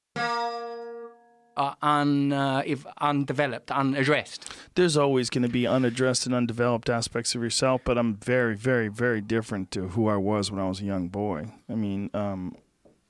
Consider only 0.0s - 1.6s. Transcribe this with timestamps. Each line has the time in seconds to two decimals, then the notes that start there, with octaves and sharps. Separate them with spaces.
0.16 A#3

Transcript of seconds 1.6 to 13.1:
are un, uh, if undeveloped, unaddressed? there's always going to be unaddressed and undeveloped aspects of yourself, but I'm very, very, very different to who I was when I was a young boy. I mean, um,